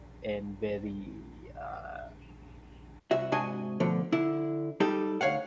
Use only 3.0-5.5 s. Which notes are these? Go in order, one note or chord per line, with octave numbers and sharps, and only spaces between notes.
C2 F#4 E5
G#2 C3 D4 F#4 D#5 G#5
B2 D3 F3 A3
D3 E4
G3 D#4 G4 A4
D2 C#5 F5 F#5